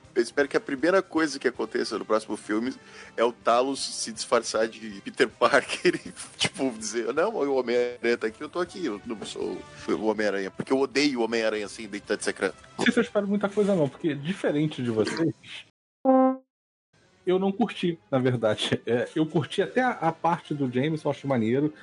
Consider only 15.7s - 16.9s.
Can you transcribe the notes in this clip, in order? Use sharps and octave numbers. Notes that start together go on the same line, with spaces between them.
C4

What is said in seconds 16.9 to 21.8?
eu não curti, na verdade. É, eu curti até a, a parte do James, eu acho maneiro.